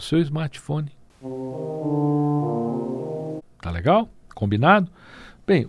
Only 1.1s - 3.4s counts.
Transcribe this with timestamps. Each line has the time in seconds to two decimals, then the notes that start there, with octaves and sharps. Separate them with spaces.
1.22 C3
1.52 D#3
1.81 D3
2.40 A#2
2.70 C3
2.99 D#3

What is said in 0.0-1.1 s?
seu smartphone.